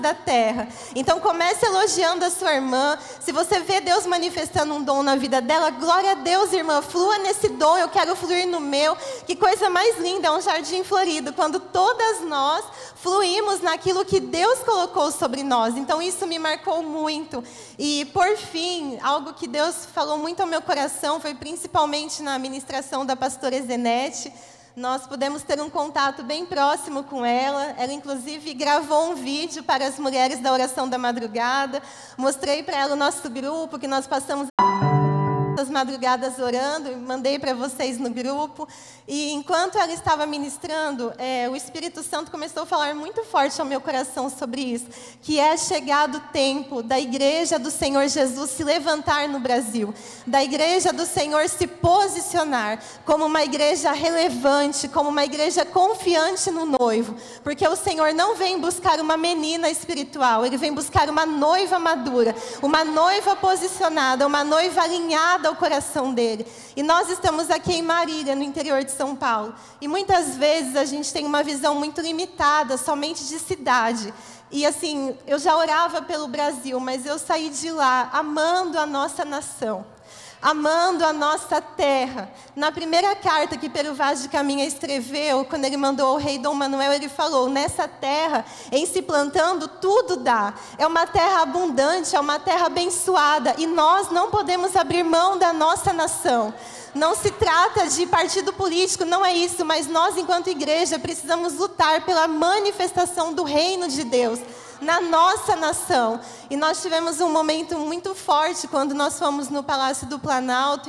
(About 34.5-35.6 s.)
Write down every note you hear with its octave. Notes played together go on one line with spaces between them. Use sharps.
G3 B5
D3
G3
D3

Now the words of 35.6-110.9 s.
as madrugadas orando, mandei para vocês no grupo. E enquanto ela estava ministrando, é, o Espírito Santo começou a falar muito forte ao meu coração sobre isso, que é chegado o tempo da igreja do Senhor Jesus se levantar no Brasil, da igreja do Senhor se posicionar como uma igreja relevante, como uma igreja confiante no noivo, porque o Senhor não vem buscar uma menina espiritual, ele vem buscar uma noiva madura, uma noiva posicionada, uma noiva alinhada ao coração dele. E nós estamos aqui em Marília, no interior de São Paulo, e muitas vezes a gente tem uma visão muito limitada, somente de cidade. E assim, eu já orava pelo Brasil, mas eu saí de lá amando a nossa nação amando a nossa terra. Na primeira carta que Pero Vaz de Caminha escreveu, quando ele mandou ao rei Dom Manuel, ele falou: Nessa terra, em se plantando, tudo dá. É uma terra abundante, é uma terra abençoada, e nós não podemos abrir mão da nossa nação. Não se trata de partido político, não é isso, mas nós, enquanto igreja, precisamos lutar pela manifestação do reino de Deus na nossa nação. E nós tivemos um momento muito forte quando nós fomos no Palácio do Planalto